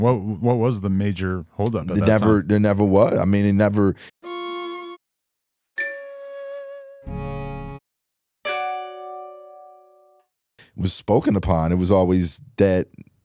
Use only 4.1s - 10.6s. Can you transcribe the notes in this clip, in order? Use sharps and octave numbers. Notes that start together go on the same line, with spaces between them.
F4 C#6
C#5 A6 D7
D1 C#3 F3 C#4
F#4 C#5 D5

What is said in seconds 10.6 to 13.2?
was spoken upon. It was always that